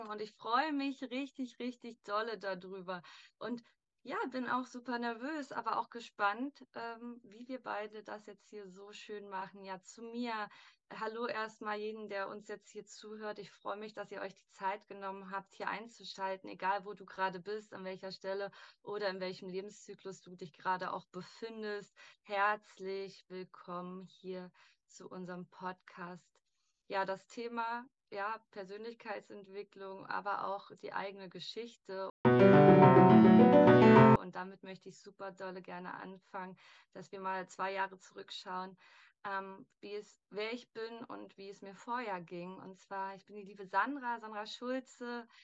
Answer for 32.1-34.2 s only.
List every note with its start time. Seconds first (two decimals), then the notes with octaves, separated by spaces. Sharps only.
32.25 B2
32.39 G3
32.53 D3
32.68 F#3
32.82 C3
32.96 F#3
33.10 A2
33.24 F#3
33.39 B3
33.53 D4
33.67 B2
33.82 A3
33.96 C3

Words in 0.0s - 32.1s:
Und ich freue mich richtig, richtig dolle darüber. Und ja, bin auch super nervös, aber auch gespannt, ähm, wie wir beide das jetzt hier so schön machen. Ja, zu mir. Hallo erstmal jeden, der uns jetzt hier zuhört. Ich freue mich, dass ihr euch die Zeit genommen habt, hier einzuschalten, egal wo du gerade bist, an welcher Stelle oder in welchem Lebenszyklus du dich gerade auch befindest. Herzlich willkommen hier zu unserem Podcast. Ja, das Thema ja, Persönlichkeitsentwicklung, aber auch die eigene Geschichte.